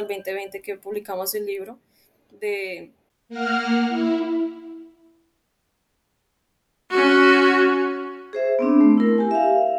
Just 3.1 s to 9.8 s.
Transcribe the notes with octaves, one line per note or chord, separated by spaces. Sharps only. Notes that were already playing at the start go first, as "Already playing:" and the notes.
A#3 F#5 F6
E4
C#4 F#4
G#4 C5 E5
B3 C4 D4
A3
E4 A#4
G4 G#5
E5 F5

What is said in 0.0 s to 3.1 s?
el 2020 que publicamos el libro, de,